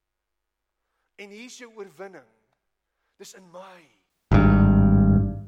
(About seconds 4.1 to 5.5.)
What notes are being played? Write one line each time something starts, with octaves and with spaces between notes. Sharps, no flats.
G#1 G2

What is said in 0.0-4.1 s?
En hier is jou oorwinning. Dis in my,